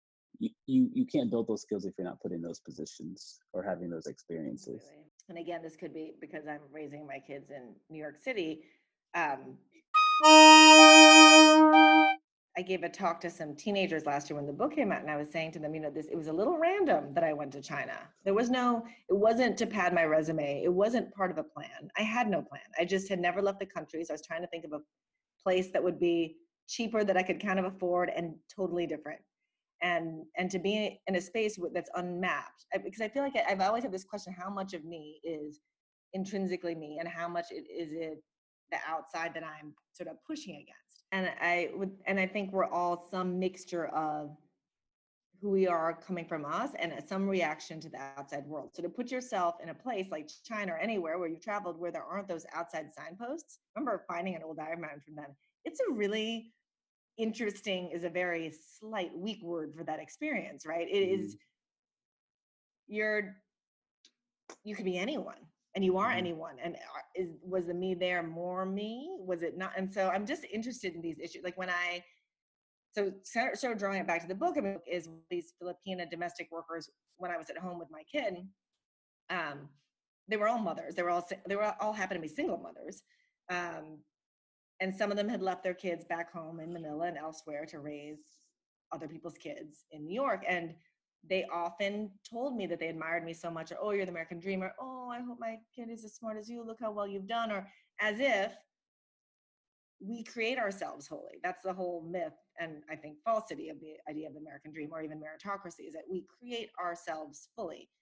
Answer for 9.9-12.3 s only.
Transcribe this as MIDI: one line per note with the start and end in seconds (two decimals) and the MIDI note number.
9.94 10.21 87
10.23 12.08 63
10.23 11.64 75
10.23 10.72 82
10.78 11.36 79
11.73 12.11 79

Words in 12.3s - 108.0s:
I gave a talk to some teenagers last year when the book came out, and I was saying to them, you know, this it was a little random that I went to China. There was no, it wasn't to pad my resume. It wasn't part of a plan. I had no plan. I just had never left the country, so I was trying to think of a place that would be cheaper that I could kind of afford and totally different. And and to be in a space that's unmapped, I- because I feel like I've always had this question: how much of me is intrinsically me and how much it is it the outside that I'm sort of pushing against. And I would, and I think we're all some mixture of who we are coming from us and some reaction to the outside world. So to put yourself in a place like China or anywhere where you've traveled where there aren't those outside signposts, remember finding an old diagram from them. It's a really interesting is a very slight weak word for that experience, right? It is mm-hmm. you're you could be anyone and you are anyone and is was the me there more me? Was it not and so i'm just interested in these issues like when i so so so drawing it back to the book I mean, is these filipina domestic workers when i was at home with my kid um they were all mothers they were all they were all happened to be single mothers um and some of them had left their kids back home in manila and elsewhere to raise other people's kids in new york and they often told me that they admired me so much or oh you're the american dreamer. Oh i hope my kid is as smart as you. Look how well you've done or as if we create ourselves wholly. That's the whole myth and i think falsity of the idea of the american dream or even meritocracy is that we create ourselves fully.